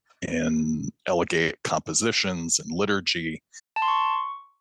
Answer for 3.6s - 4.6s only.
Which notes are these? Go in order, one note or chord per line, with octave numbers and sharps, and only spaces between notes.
A5
C6
C#6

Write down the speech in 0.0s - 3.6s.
in elegate compositions and liturgy,